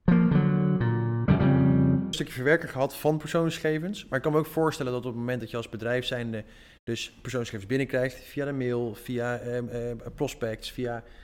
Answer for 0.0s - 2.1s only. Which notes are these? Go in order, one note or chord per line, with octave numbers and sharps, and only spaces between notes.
F3 A#3
D3 F#3
A#2
F#2 A2 D3 G3
F2 C#3 G3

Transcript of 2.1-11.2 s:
stukje verwerken gehad van persoonsgegevens. Maar ik kan me ook voorstellen dat op het moment dat je als bedrijf zijnde dus persoonsgegevens binnenkrijgt via de mail, via eh, prospects, via